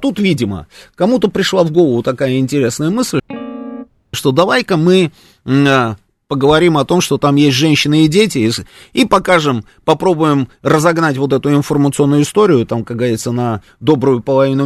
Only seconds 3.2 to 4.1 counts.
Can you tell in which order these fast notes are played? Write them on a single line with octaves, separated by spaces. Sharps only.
C#4 A#3 D5 C4